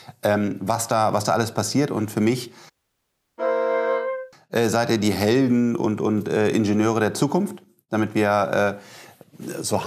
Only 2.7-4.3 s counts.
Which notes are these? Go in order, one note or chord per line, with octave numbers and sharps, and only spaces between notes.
A#3 E4 C5